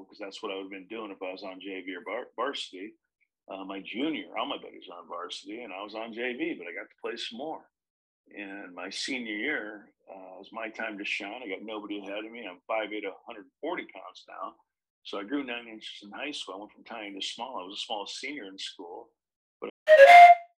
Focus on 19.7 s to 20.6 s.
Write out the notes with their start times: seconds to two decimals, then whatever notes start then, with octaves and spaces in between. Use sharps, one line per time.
19.88 D#5
19.97 C#5
20.07 F5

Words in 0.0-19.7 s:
because that's what I would have been doing if I was on JV or bar- varsity. Uh, my junior, all my buddies on varsity, and I was on JV, but I got to play some more. And my senior year uh, was my time to shine. I got nobody ahead of me. I'm 5'8", 140 pounds now. So I grew nine inches in high school. I went from tiny to small. I was a small senior in school, but